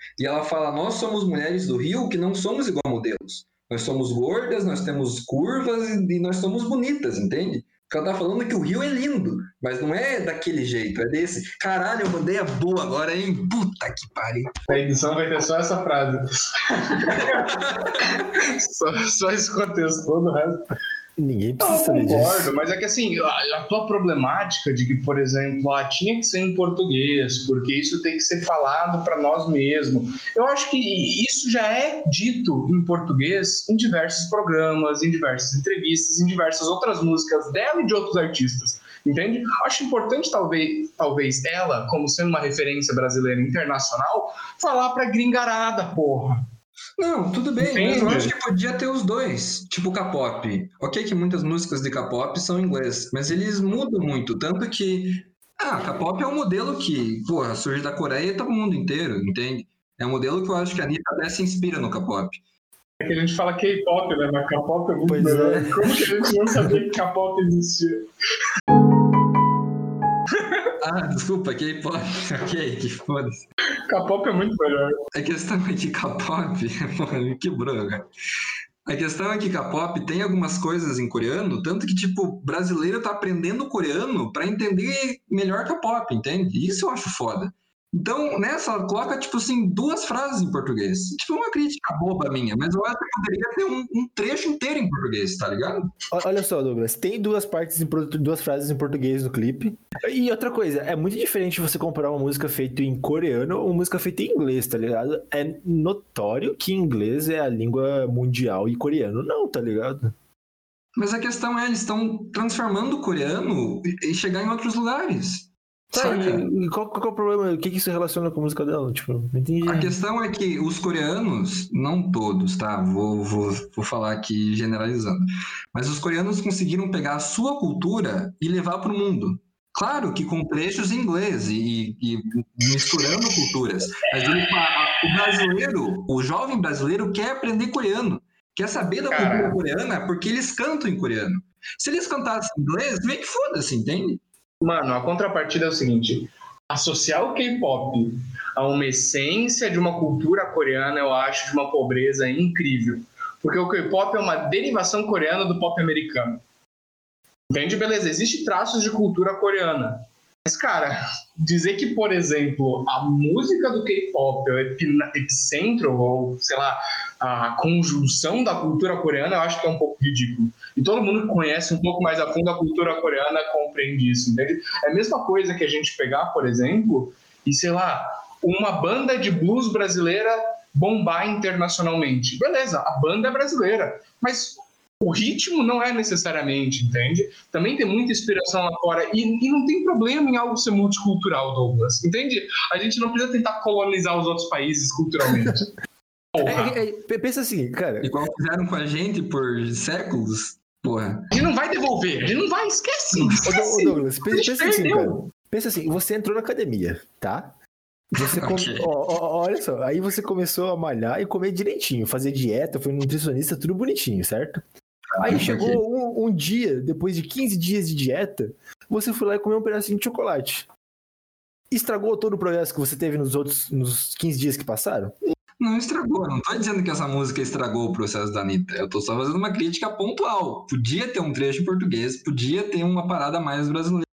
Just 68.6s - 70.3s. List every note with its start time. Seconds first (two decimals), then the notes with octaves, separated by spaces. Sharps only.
68.68 D3 G#3 B3 G#5
68.91 A#5
69.13 B5
69.35 B5
70.02 G#5